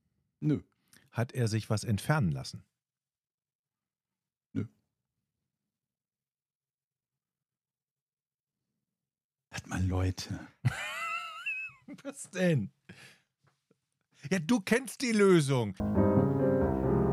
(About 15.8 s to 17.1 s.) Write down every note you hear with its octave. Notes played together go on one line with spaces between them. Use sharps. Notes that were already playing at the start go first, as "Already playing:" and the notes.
Already playing: G#1
G2 G3 C4 D#4
C#3
G3 C4
C2
C3 F3 G#3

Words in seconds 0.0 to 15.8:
Nö. Hat er sich was entfernen lassen? Hat mal Leute. Was denn? Ja, du kennst die Lösung.